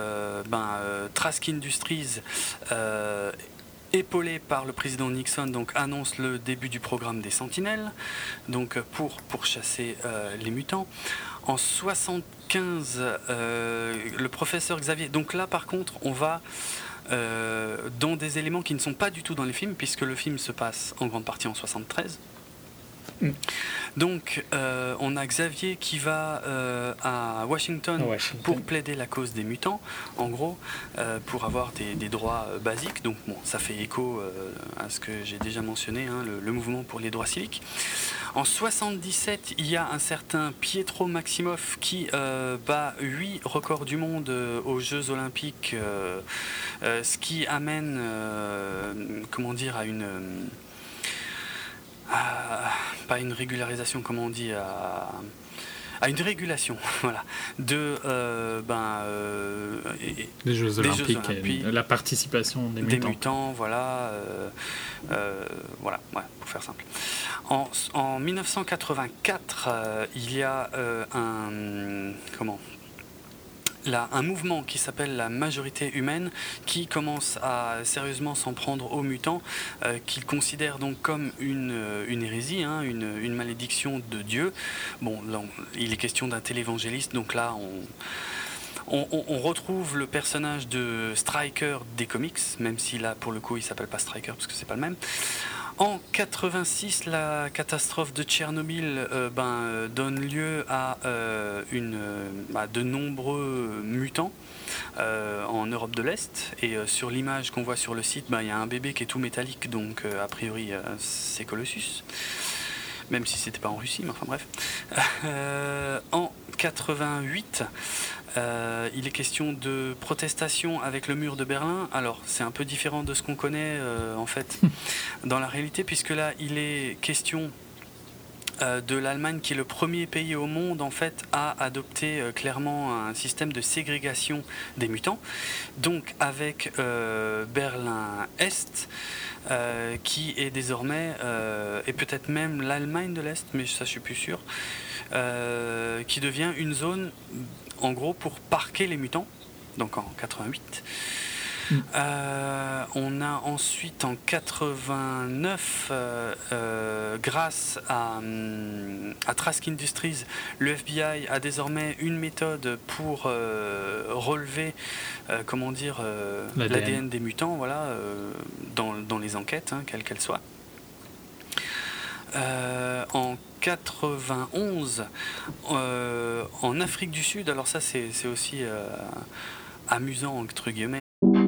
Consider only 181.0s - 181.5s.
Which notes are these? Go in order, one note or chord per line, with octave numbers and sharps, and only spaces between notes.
G3 B3 E4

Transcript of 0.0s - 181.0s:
ben, Trask Industries épaulé par le président Nixon, donc annonce le début du programme des Sentinelles, donc pour pourchasser euh, les mutants. En 75, euh, le professeur Xavier. Donc là, par contre, on va euh, dans des éléments qui ne sont pas du tout dans les films, puisque le film se passe en grande partie en 73. Mm. Donc, euh, on a Xavier qui va euh, à Washington, pour plaider la cause des mutants, en gros, euh, pour avoir des, droits basiques. Donc, bon, ça fait écho à ce que j'ai déjà mentionné, hein, le, mouvement pour les droits civiques. En 77, il y a un certain Pietro Maximoff qui bat 8 records du monde aux Jeux Olympiques, ce qui amène, comment dire, à une pas une régularisation, comment on dit, à, à une régulation, voilà, de ben, des Jeux Olympiques, et la participation des, des mutants. voilà, voilà, pour faire simple. En, en 1984, il y a un comment un mouvement qui s'appelle la majorité humaine qui commence à sérieusement s'en prendre aux mutants, euh, qu'il considère donc comme une, euh, hérésie, hein, une, malédiction de Dieu. Bon, il est question d'un télévangéliste, donc là on, retrouve le personnage de Striker des comics, même si là pour le coup il s'appelle pas Striker parce que c'est pas le même. En 86, la catastrophe de Tchernobyl euh, ben, euh, donne lieu à, euh, une, de nombreux mutants en Europe de l'Est. Et sur l'image qu'on voit sur le site, ben, il y a un bébé qui est tout métallique, donc a priori c'est Colossus. Même si c'était pas en Russie, mais enfin bref. en 88, euh, il est question de protestation avec le mur de Berlin. Alors, c'est un peu différent de ce qu'on connaît euh, en fait dans la réalité, puisque là, il est question euh, de l'Allemagne qui est le premier pays au monde en fait à adopter clairement un système de ségrégation des mutants. Donc avec Berlin Est. qui est désormais, et peut-être même l'Allemagne de l'Est, mais ça je suis plus sûr, qui devient une zone en gros pour parquer les mutants, donc en 88. Mm. Euh, on a ensuite en 89, euh, euh, grâce à, à, Trask Industries, le FBI a désormais une méthode pour relever, comment dire, l'ADN des mutants, voilà, dans, les enquêtes, hein, quelles qu'elles soient. En 91 euh, en Afrique du Sud. Alors ça c'est aussi euh, amusant entre guillemets